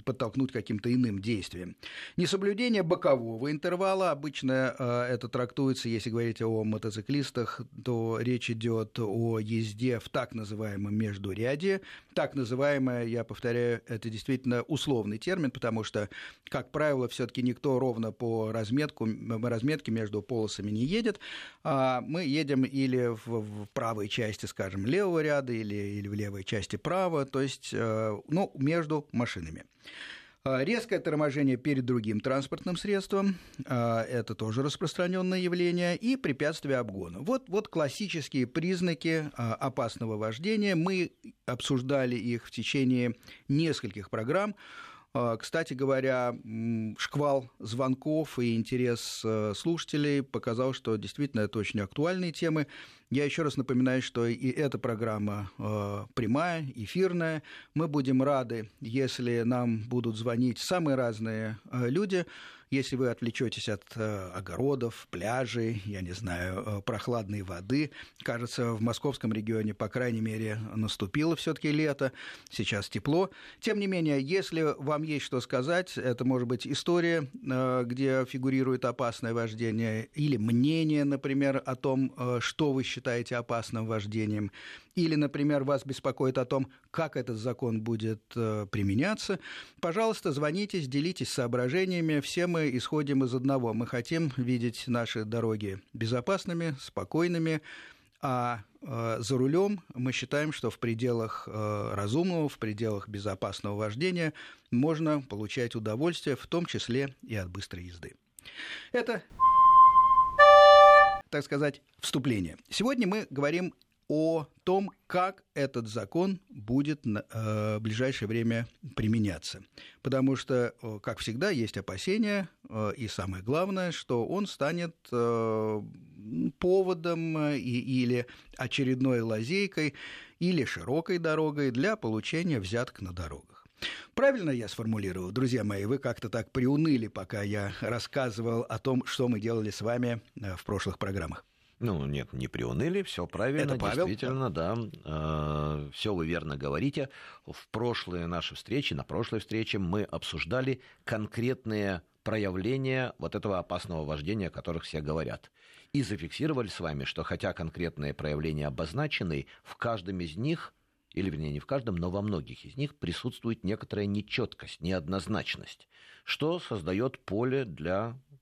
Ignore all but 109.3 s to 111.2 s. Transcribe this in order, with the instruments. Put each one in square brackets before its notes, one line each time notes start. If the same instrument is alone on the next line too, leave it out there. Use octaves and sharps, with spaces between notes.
[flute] C6
[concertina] D5 [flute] G5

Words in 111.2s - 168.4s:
так сказать, вступление. Сегодня мы говорим о том, как этот закон будет э, в ближайшее время применяться. Потому что, э, как всегда, есть опасения, э, и самое главное, что он станет поводом или очередной лазейкой или широкой дорогой для получения взяток на дорогах. Правильно я сформулировал, друзья мои, вы как-то так приуныли, пока я рассказывал о том, что мы делали с вами в прошлых программах. Ну, нет, не приуныли, все правильно, Это Павел? действительно, да. да. Э, все вы верно говорите. В прошлые наши встречи, на прошлой встрече мы обсуждали конкретные проявления вот этого опасного вождения, о которых все говорят. И зафиксировали с вами, что хотя конкретные проявления обозначены, в каждом из них или, вернее, не в каждом, но во многих из них присутствует некоторая нечеткость, неоднозначность, что создает поле для